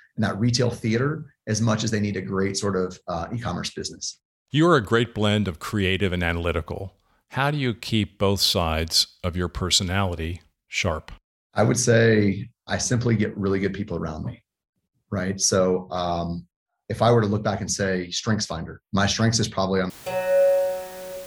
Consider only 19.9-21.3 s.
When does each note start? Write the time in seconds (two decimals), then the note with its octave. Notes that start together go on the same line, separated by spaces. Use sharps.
20.06 F#3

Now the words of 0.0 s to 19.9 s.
and that retail theater as much as they need a great sort of uh, e-commerce business. You're a great blend of creative and analytical. How do you keep both sides of your personality sharp? I would say I simply get really good people around me. Right. So um, if I were to look back and say strengths finder, my strengths is probably on